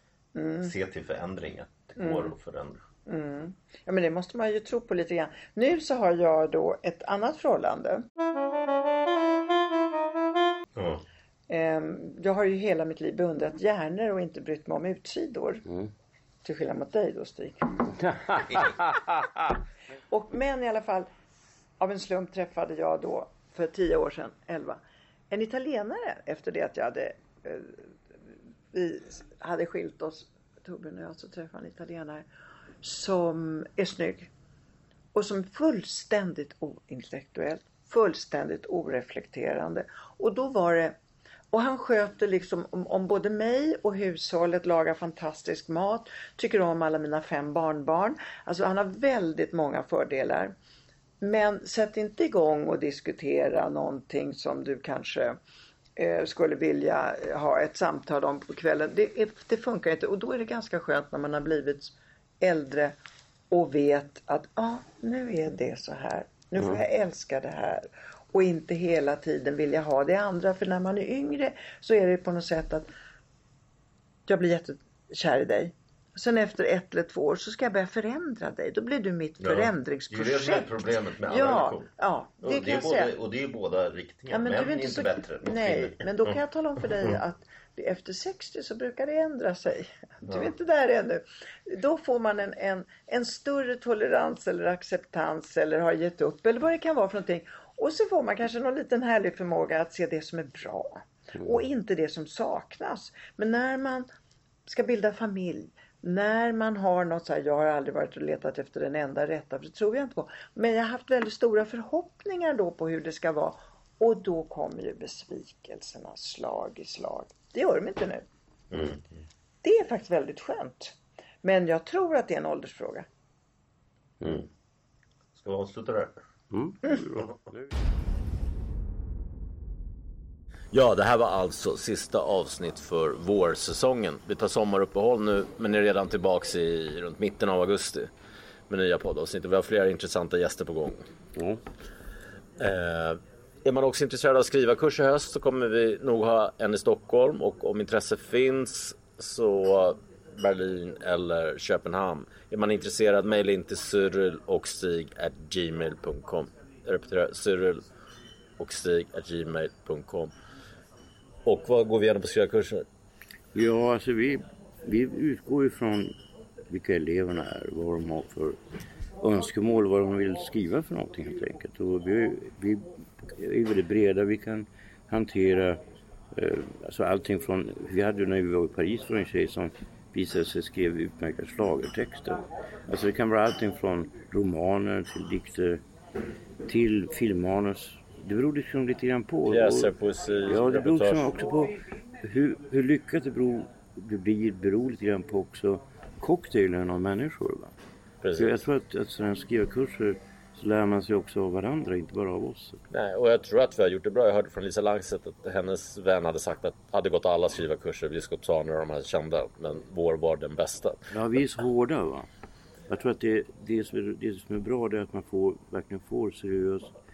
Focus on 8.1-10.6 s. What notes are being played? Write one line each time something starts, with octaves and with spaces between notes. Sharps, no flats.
E4
C#4
D4
C#4
D4
F4
E4
F4
E4
D#4
E4
F4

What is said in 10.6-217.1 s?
Ja. Ehm, Jag har ju hela mitt liv beundrat hjärnor och inte brytt mig om utsidor. Mm. Till skillnad mot dig då Stig. och, men i alla fall, av en slump träffade jag då för tio år sedan, elva, en italienare efter det att jag hade, eh, vi hade skilt oss, Torbjörn och jag, så träffade en italienare som är snygg. Och som är fullständigt ointellektuell, fullständigt oreflekterande. Och då var det och han sköter liksom om, om både mig och hushållet, lagar fantastisk mat, tycker om alla mina fem barnbarn. Alltså han har väldigt många fördelar. Men sätt inte igång och diskutera någonting som du kanske eh, skulle vilja ha ett samtal om på kvällen. Det, är, det funkar inte och då är det ganska skönt när man har blivit äldre och vet att ah, nu är det så här. Nu får Mm. jag älska det här. Och inte hela tiden vilja ha det andra. För när man är yngre så är det på något sätt att jag blir jättekär i dig. Sen efter ett eller två år så ska jag börja förändra dig. Då blir du mitt Ja, Det är förändringsprojekt. det som är problemet med alla ja, relationer. ja, det och, kan det är säga. och det är båda riktningar. Ja, men Män är inte så... bättre Nej, kvinnor. men då kan Mm. jag tala om för dig Mm. att efter 60 så brukar det ändra sig. Du är Ja. inte där ännu. Då får man en, en, en större tolerans eller acceptans eller har gett upp eller vad det kan vara för någonting. Och så får man kanske någon liten härlig förmåga att se det som är bra och inte det som saknas. Men när man ska bilda familj, när man har något så här, jag har aldrig varit och letat efter den enda rätta, för det tror jag inte på. Men jag har haft väldigt stora förhoppningar då på hur det ska vara. Och då kommer ju besvikelserna slag i slag. Det gör de inte nu. Mm. Det är faktiskt väldigt skönt. Men jag tror att det är en åldersfråga. Mm. Ska vi avsluta där? Mm. Ja, det här var alltså sista avsnitt för vårsäsongen. Vi tar sommaruppehåll nu, men är redan tillbaks i runt mitten av augusti med nya poddavsnitt. Vi har flera intressanta gäster på gång. Ja. Eh, är man också intresserad av skrivarkurs i höst så kommer vi nog ha en i Stockholm och om intresse finns så Berlin eller Köpenhamn. Är man intresserad mejla in till cyril och stig at gmail.com. Jag repeterar, cyril och stig at gmail.com. Och vad går vi igenom på skrivarkurser? Ja, alltså vi, vi utgår ifrån vilka eleverna är, vad de har för önskemål, vad de vill skriva för någonting helt enkelt. Och vi, vi är väldigt breda, vi kan hantera eh, alltså allting från, vi hade ju när vi var i Paris för en tjej som visade sig skrev utmärkta schlagertexter. Alltså det kan vara allting från romaner till dikter till filmmanus. Det beror liksom lite grann på. Pjäser, poesi, Ja, det beror liksom också på hur, hur lyckat det, beror, det blir beror lite grann på också cocktailen av människor. Va? Precis. Så jag tror att, att sådana här skrivarkurser så lär man sig också av varandra, inte bara av oss. Nej, och jag tror att vi har gjort det bra. Jag hörde från Lisa Langset att hennes vän hade sagt att hade gått alla skrivarkurser, Biskopsson och de här kända, men vår var den bästa. Ja, vi är så hårda va. Jag tror att det, det, som är, det som är bra det är att man får, verkligen får seriös